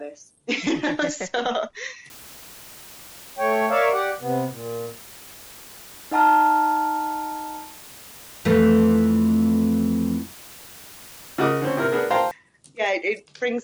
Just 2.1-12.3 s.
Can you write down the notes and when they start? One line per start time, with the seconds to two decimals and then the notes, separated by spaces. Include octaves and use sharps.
3.38 A3 C#5 G5
3.70 A#4 C#5 D5 E5 F5
3.93 G4 D5 F#5
4.20 C3 B3
4.50 A#2
6.11 D#4 D#5 F#5 A5 A#5 F6
8.45 F2 E3 A3
11.38 C#3 F#4 A#4 D#5 D6 D#6
11.61 D3 C4 C#4
11.77 C3 E4 A#4 F6
11.92 B3 D4 G#4 A#4
12.10 C5 F5 G5 A5 A#5 C6